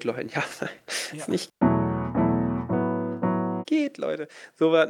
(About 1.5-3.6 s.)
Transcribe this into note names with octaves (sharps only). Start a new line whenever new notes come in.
E2 B2 F#3 A3 E4
E2 B2 F#3 A3 E4
A2 F#3 B3
A2 F#3 B3